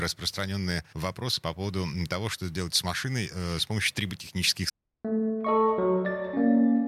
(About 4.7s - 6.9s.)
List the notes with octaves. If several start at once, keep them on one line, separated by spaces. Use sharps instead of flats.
A3
A4 D#5 C#6
F#3
D5 A6
A#3 C#4